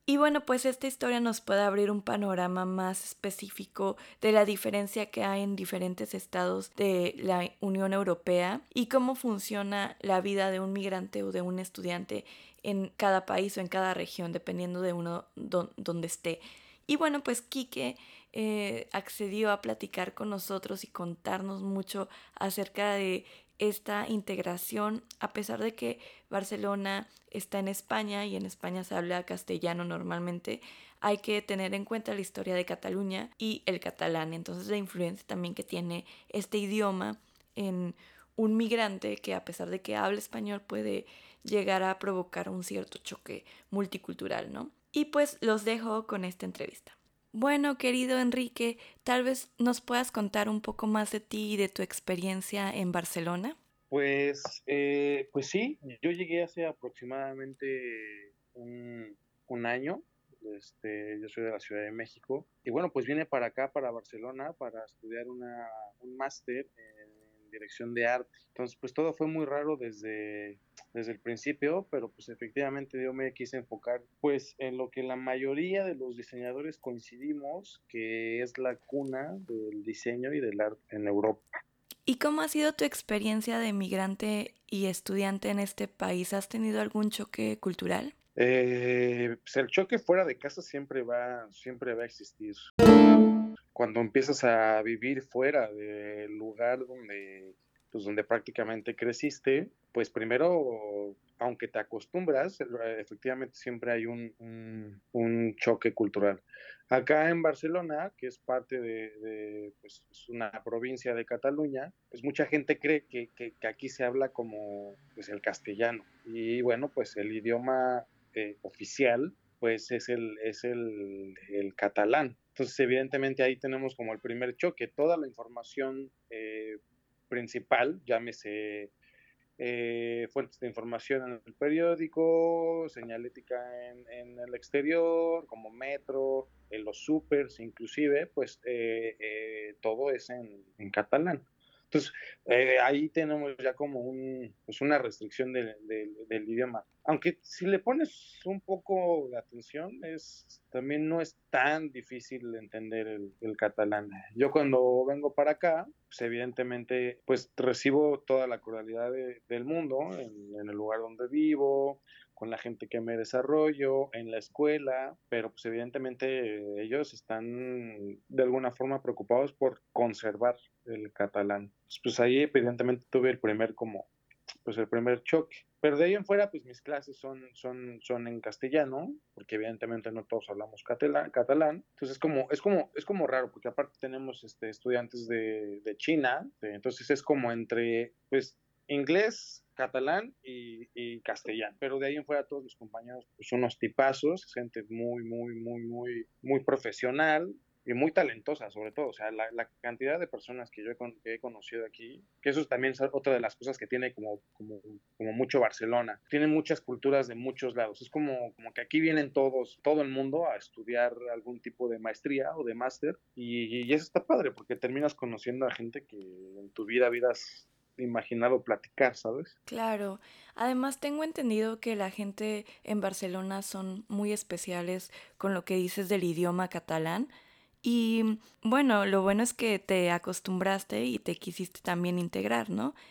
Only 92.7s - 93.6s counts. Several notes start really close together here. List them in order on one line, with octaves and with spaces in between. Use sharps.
A#3 E4 A3 D4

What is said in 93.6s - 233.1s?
Cuando empiezas a vivir fuera del lugar donde pues donde prácticamente creciste, pues primero, aunque te acostumbras, efectivamente siempre hay un, un, choque cultural. Acá en Barcelona, que es parte de, pues, una provincia de Cataluña, pues mucha gente cree que, que, aquí se habla como pues, el castellano. Y bueno, pues el idioma eh, oficial pues es el, es el, el, catalán. Entonces, evidentemente ahí tenemos como el primer choque. Toda la información eh, principal, llámese eh, fuentes de información en el periódico, señalética en, en el exterior, como metro, en los supers inclusive, pues eh, eh, todo es en, en catalán. Entonces, eh, ahí tenemos ya como un, pues una restricción del idioma. Aunque si le pones un poco de atención, es, también no es tan difícil entender el, catalán. Yo cuando vengo para acá, pues evidentemente, pues recibo toda la cordialidad del mundo en el lugar donde vivo, con la gente que me desarrollo, en la escuela, pero pues evidentemente ellos están de alguna forma preocupados por conservar el catalán. Pues, pues ahí evidentemente tuve el primer como pues el primer choque. Pero de ahí en fuera, pues mis clases son, son, son en castellano, porque evidentemente no todos hablamos catalán, catalán. Entonces es como, es como, es como raro, porque aparte tenemos este, estudiantes de, de China, entonces es como entre, pues, inglés, catalán y, castellano. Pero de ahí en fuera todos mis compañeros pues, unos tipazos, gente muy, muy, muy, muy, muy profesional y muy talentosa sobre todo. O sea, la, cantidad de personas que yo he, conocido aquí, que eso también es otra de las cosas que tiene como, como, como mucho Barcelona. Tiene muchas culturas de muchos lados. Es como, como que aquí vienen todos, todo el mundo a estudiar algún tipo de maestría o de máster y, y eso está padre porque terminas conociendo a gente que en tu vida, vidas imaginado platicar, ¿sabes? Claro. Además, tengo entendido que la gente en Barcelona son muy especiales con lo que dices del idioma catalán. Y bueno, lo bueno es que te acostumbraste y te quisiste también integrar, ¿no?